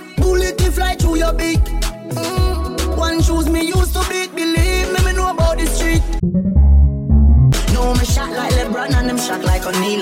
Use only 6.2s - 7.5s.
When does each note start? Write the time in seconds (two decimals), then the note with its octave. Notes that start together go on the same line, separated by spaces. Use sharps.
6.23 F3
6.34 F#3
6.45 G3
6.55 C#2 G#3
6.82 C#3
7.09 C#2 A3
7.29 A#3
7.37 C3